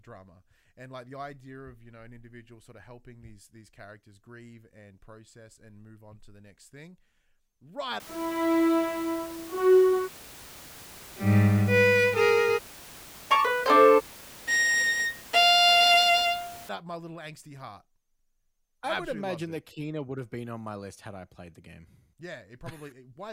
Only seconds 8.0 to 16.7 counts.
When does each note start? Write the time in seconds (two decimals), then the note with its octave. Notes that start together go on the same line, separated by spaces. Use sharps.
8.11 E4
9.53 F#4
11.19 G#2 G3
11.70 B4
12.15 G#4 A#4
13.31 A5 A#5 C#6 D6
13.44 B4
13.66 D4 A4 C5
14.49 A#6
15.34 F5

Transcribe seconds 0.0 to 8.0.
drama, and like the idea of you know an individual sort of helping these these characters grieve and process and move on to the next thing, right